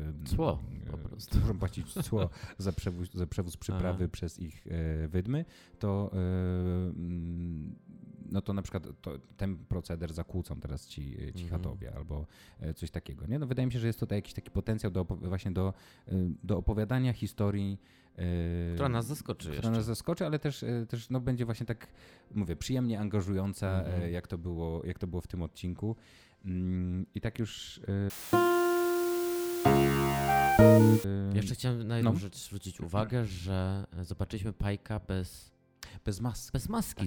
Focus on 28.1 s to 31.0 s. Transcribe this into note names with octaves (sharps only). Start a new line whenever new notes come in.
F4
C#2
G5
A2 A#4 D#5
D4